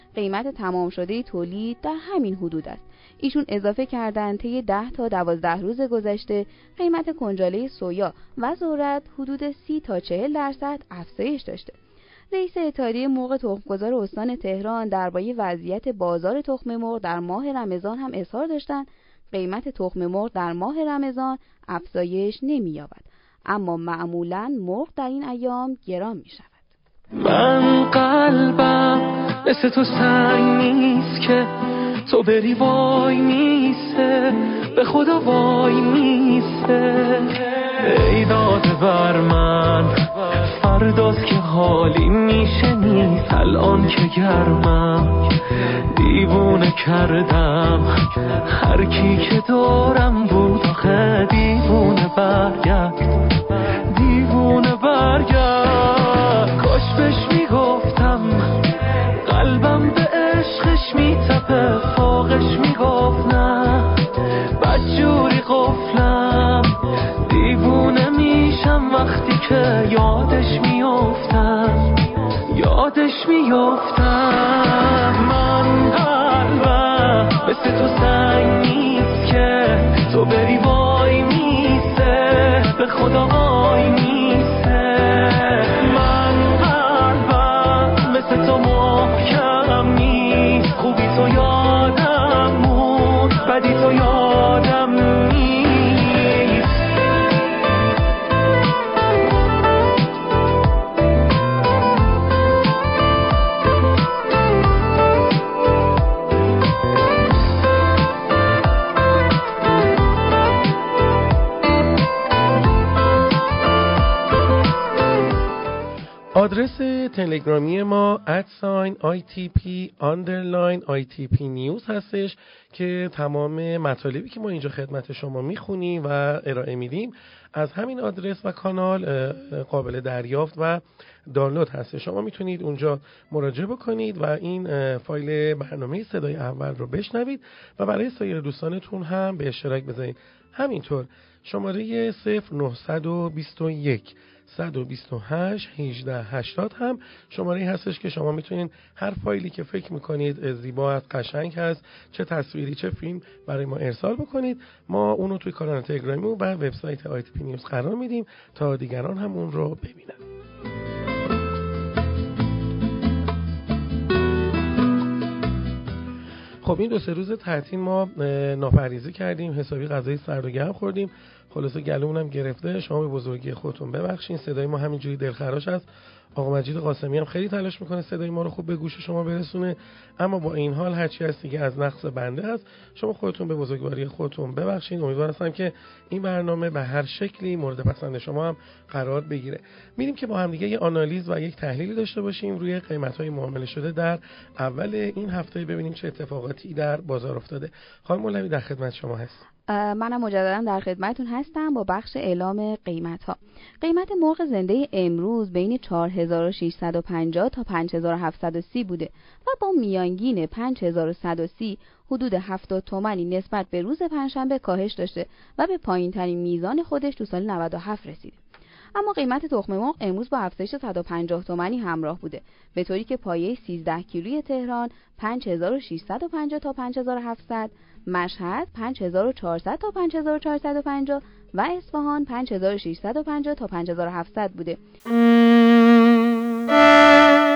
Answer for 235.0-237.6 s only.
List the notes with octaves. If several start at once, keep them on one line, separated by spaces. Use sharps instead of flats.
A#3
D4 E5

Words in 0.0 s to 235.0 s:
قیمت تمام شده تولید در همین حدود است. ایشون اضافه کردند طی 10 تا 12 روز گذشته قیمت کنجاله سویا و ذرت حدود 30 تا 40 درصد افزایش داشته. رئیس اتحادیه مرغ تخمگذار استان تهران درباره وضعیت بازار تخم مرغ در ماه رمضان هم اظهار داشتند. قیمت تخم مرغ در ماه رمضان افزایش نمییابد. اما معمولا مرغ در این ایام گران می شود من قلبم مثل تو سنگ نیست که تو بری وای میسه به خدا وای میسه. ای داده بر من فرداست که حالی میشه نیست. الان که گرمم دیوونه کردم. هر کی که دارم بود آخه دیوونه برگرد دیوونه برگرد کاش بهش یادش میافتم من قلبم مثل تو سنگ نیست که تو بری وای میسه به خدا وای میسه آدرس تلگرامی ما ادساین ITP underline ITP نیوز هستش که تمام مطالبی که ما اینجا خدمت شما می‌خونیم و ارائه میدیم از همین آدرس و کانال قابل دریافت و دانلود هست شما می‌تونید اونجا مراجعه بکنید و این فایل برنامه صدای اول رو بشنوید و برای سایر دوستانتون هم به اشتراک بذارید. همینطور شماره 0921 128 18 80 هم شماره هستش که شما می‌تونید هر فایلی که فکر می‌کنید زیبا است قشنگ هست چه تصویری چه فیلم برای ما ارسال بکنید. ما اونو توی کانال تلگرامی و وبسایت آی پی نیوز قرار میدیم تا دیگران هم اون رو ببینن. خب این دو سه روز تعطیل ما ناپریزی کردیم حسابی غذای سرد و گرم خوردیم. خلاصه گلومون گرفته. شما به بزرگی خودتون ببخشین. صدای ما همینجوری دلخراش است آقا مجید قاسمی هم خیلی تلاش می‌کنه صدای ما رو خوب به گوش شما برسونه اما با این حال هرچی هستی که از نقص بنده هست شما خودتون به بزرگواری خودتون ببخشید امیدوار هستم که این برنامه به هر شکلی مورد پسند شما هم قرار بگیره. میریم که با هم دیگه یه آنالیز و یک تحلیلی داشته باشیم روی قیمت های معامله شده در اول این هفته ببینیم چه اتفاقاتی در بازار افتاده. خانم مولوی در خدمت شما هست منم مجددا در خدمتتون هستم با بخش اعلام قیمت ها قیمت مرغ زنده امروز بین 4650 تا 5730 بوده و با میانگین 5130 حدود 70 تومانی نسبت به روز پنجشنبه کاهش داشته و به پایین ترین میزان خودش تو سال 97 رسیده. اما قیمت تخم مرغ امروز با افزایش 150 تومانی همراه بوده به طوری که پایه 13 کیلوی تهران 5650 تا 5700 مشهد 5400 تا 5450 و اصفهان 5650 تا 5700 بوده.